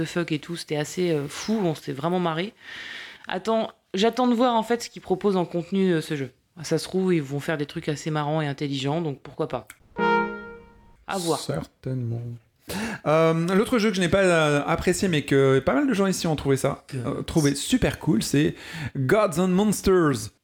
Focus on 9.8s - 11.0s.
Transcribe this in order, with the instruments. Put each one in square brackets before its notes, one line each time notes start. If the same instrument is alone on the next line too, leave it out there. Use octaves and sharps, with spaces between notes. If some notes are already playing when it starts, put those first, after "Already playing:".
[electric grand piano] F3 G#3 [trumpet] A#4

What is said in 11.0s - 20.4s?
À voir. Certainement. Euh, L'autre jeu que je n'ai pas euh, apprécié, mais que pas mal de gens ici ont trouvé ça, euh, trouvé super cool, c'est Gods and Monsters.